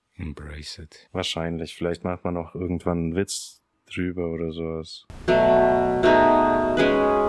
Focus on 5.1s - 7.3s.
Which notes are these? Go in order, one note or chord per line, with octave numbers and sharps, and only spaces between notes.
B2 F#3 A3
B2 A3 D#4 G#4
G#3 C#4 G#4 B4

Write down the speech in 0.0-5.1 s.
Embrace it. wahrscheinlich. Vielleicht macht man auch irgendwann einen Witz drüber oder sowas.